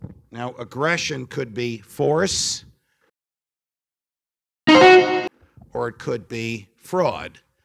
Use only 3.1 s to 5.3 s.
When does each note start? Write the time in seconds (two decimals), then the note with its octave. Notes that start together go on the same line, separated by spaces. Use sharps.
4.68 D#4
4.75 C5
4.81 F#4